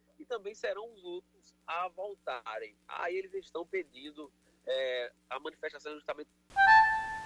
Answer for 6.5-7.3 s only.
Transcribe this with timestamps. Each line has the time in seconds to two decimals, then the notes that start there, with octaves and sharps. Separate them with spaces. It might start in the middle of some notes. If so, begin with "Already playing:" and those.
6.58 G5
6.67 A5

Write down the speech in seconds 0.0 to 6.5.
também serão os a voltarem. Aí eles estão pedindo é, a manifestação justamente